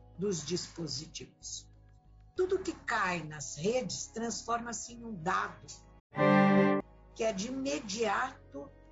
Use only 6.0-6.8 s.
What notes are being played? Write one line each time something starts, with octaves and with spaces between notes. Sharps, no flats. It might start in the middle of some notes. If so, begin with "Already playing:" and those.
D3 G3 D4 G4 C5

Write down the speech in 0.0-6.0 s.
dos dispositivos. Tudo que cai nas redes transforma-se em um dado